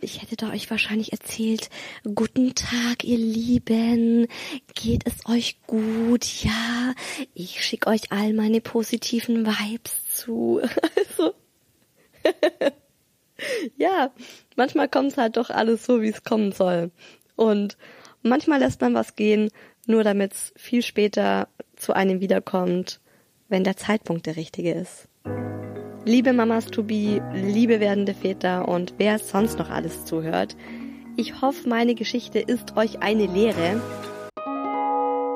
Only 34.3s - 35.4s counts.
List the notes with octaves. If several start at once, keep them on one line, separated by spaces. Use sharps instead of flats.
D#5
C#4
F5
G#4
B4